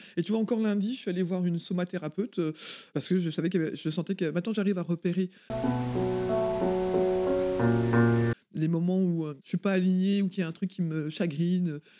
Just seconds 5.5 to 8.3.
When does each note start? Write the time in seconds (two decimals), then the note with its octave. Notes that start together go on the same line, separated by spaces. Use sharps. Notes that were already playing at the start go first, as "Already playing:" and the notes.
Already playing: B2 A3
5.63 B2
5.95 F#3
6.29 A3
6.61 F#3
6.94 F#3
7.27 C#4
7.59 A#2
7.93 A#2